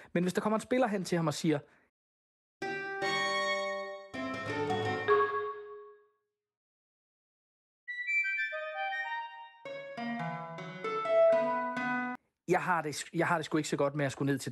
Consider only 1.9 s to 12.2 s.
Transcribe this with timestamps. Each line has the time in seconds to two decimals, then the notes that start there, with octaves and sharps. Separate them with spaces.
2.62 G4
3.02 G3 C#6 A#6
4.14 C4 E4
4.34 C4
4.46 D#3 D4 A4
4.67 G#2 F#4
4.82 D#3 C4
5.08 G#4 C#6
7.88 B6
8.07 D7
8.24 G6
8.37 A6
8.52 D#5
8.74 G5
8.91 A#6
9.04 A#5
9.65 C#5
9.97 A#3
10.19 E3
10.58 F#3
10.84 A4
11.05 E5
11.32 B3
11.76 B3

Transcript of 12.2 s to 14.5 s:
jeg har, det, jeg har det sgu ikke så godt med at skulle ned til